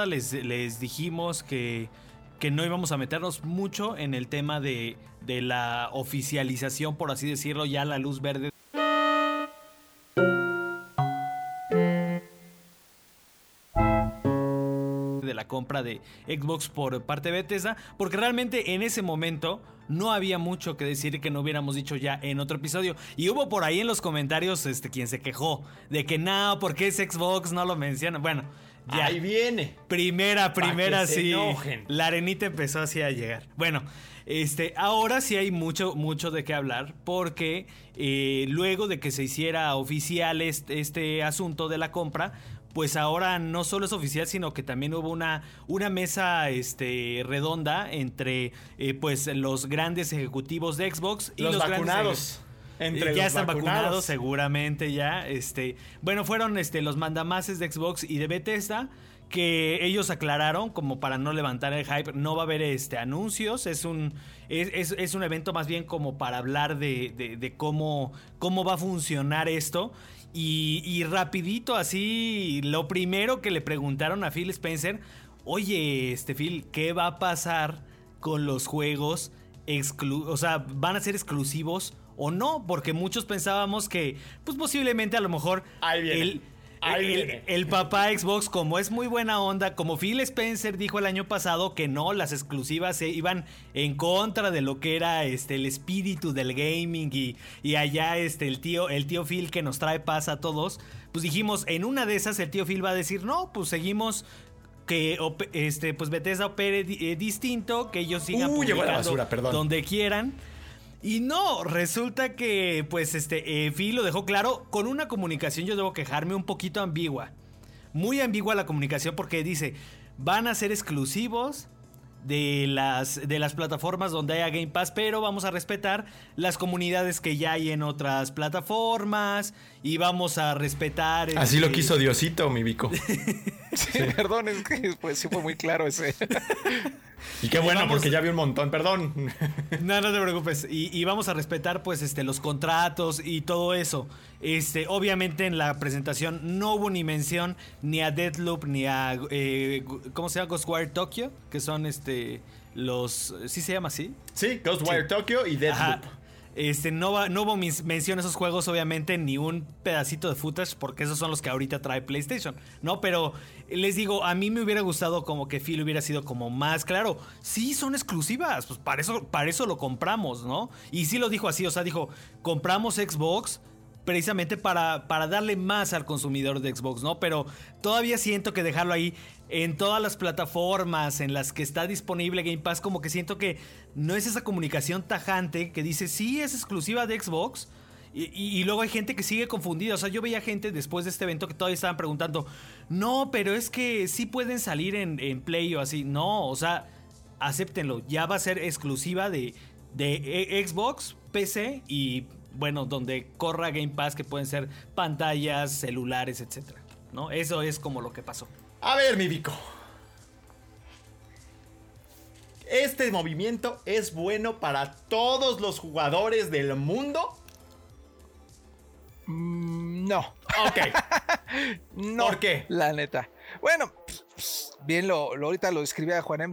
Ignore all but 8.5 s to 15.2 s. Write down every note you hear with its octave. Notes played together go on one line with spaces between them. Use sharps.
D4 D#5
C3 F#3 F4 F6
C#3 F#5
F3 A4
F1 A2 E4 C5 E5 G#5
C#3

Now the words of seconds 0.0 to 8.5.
les, les dijimos que, que no íbamos a meternos mucho en el tema de, de la oficialización, por así decirlo, ya la luz verde